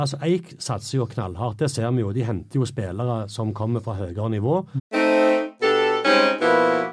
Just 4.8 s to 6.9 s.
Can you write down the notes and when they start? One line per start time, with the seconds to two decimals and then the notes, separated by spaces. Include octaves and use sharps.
4.93 A3 C4 D#4
5.62 B2 D4 G4 A4
6.05 G3 G#3 C4 C#4 D#4
6.41 B2 F3 A#3 B3 E4 F#4